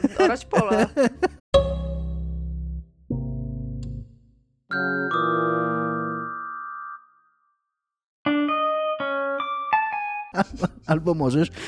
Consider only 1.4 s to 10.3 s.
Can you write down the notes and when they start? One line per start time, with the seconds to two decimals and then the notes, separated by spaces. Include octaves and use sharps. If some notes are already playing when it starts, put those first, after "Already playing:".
1.54 C2 E3 C#5
3.10 G#1 C3 A#3
4.71 C#3 F#3 F6 G6
5.11 A#2 E3 D6 D#6
8.26 D4
8.48 D#5
9.00 C#4
9.40 D6
9.73 A5
9.93 G#5